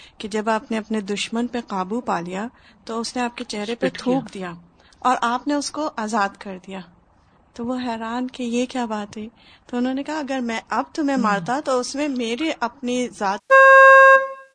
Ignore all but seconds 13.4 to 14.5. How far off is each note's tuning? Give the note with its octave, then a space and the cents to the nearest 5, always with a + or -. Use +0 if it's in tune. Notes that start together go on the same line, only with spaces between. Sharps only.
C5 +45